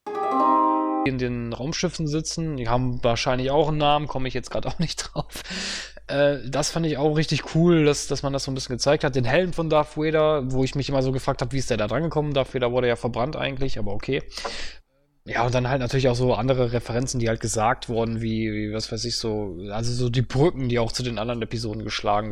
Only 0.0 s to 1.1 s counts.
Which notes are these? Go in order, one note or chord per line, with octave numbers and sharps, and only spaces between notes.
G#4
G4
E5
C4
D#4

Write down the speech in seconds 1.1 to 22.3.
in den Raumschiffen sitzen. Die haben wahrscheinlich auch einen Namen, komme ich jetzt gerade auch nicht drauf. Äh, das fand ich auch richtig cool, dass, dass man das so ein bisschen gezeigt hat. Den Helm von Darth Vader, wo ich mich immer so gefragt habe, wie ist der da dran gekommen? Darth Vader wurde ja verbrannt eigentlich, aber okay. Ja, und dann halt natürlich auch so andere Referenzen, die halt gesagt wurden, wie, wie, was weiß ich, so, also so die Brücken, die auch zu den anderen Episoden geschlagen